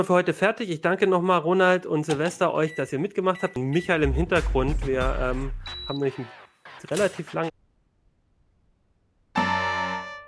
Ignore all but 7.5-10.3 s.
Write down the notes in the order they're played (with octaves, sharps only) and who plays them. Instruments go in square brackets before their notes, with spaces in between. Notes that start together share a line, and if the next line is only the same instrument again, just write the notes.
[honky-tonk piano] F#2 A5 [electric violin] D5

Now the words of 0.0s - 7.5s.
wir für heute fertig. Ich danke nochmal Ronald und Silvester euch, dass ihr mitgemacht habt. Michael im Hintergrund. Wir ähm, haben nämlich relativ lang